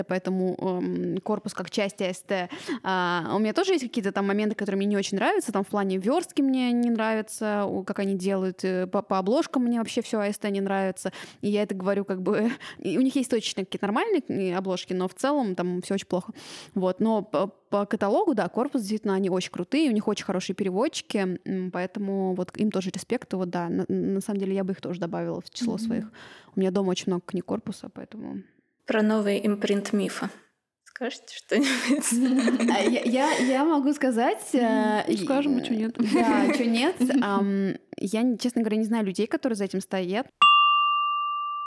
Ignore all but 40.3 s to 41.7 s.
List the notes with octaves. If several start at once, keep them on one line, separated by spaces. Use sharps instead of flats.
D6 F7